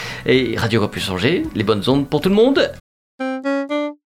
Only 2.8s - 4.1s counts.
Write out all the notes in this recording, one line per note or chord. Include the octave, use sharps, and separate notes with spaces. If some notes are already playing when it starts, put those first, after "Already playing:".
C4
C#4
D4